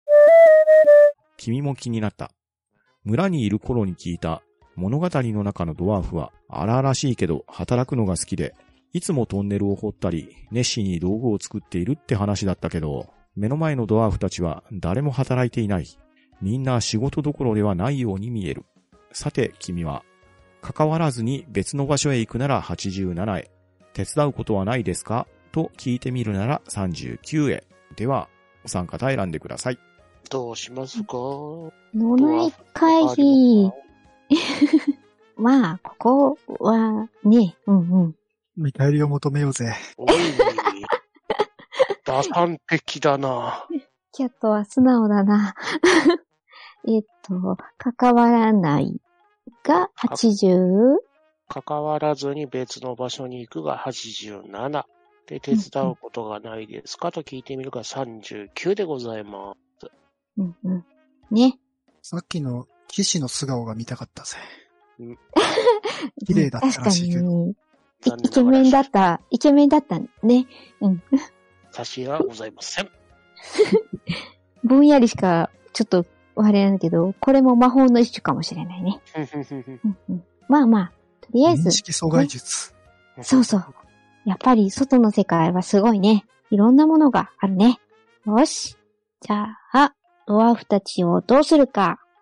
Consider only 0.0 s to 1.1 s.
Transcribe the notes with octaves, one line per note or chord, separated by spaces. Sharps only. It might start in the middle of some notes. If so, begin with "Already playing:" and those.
D5
E5
D#5
D#5
D5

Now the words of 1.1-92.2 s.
君も気になった。村にいる頃に聞いた物語の中のドワーフは荒々しいけど働くのが好きで、いつもトンネルを掘ったり、熱心に道具を作っているって話だったけど、目の前のドワーフたちは誰も働いていない。みんな仕事どころではないように見える。さて、君は、関わらずに別の場所へ行くなら87へ。手伝うことはないですか？と聞いてみるなら39へ。では、お三方選んでください。どうしますか？脳内会議。まあ、ここは、ね、うんうん。見返りを求めようぜ。おい。打算的だな。キャットは素直だな。えっと、関わらない が 80? 関わらずに別の場所に行くが87。で、手伝うことがないですかと聞いてみるが39でございます。うんうん。ね。さっきの騎士の素顔が見たかったぜうん。綺麗だったらしいけど。確かに。イケメンだった、イケメンだったね。差しはございません。ぼんやりしか、ちょっと、あれなんだけど、これも魔法の一種かもしれないね。うんうん、まあまあ、とりあえず認、識阻害術。そうそう。やっぱり外の世界はすごいね。いろんなものがあるね。よし。じゃあ、ドワーフたちをどうするか、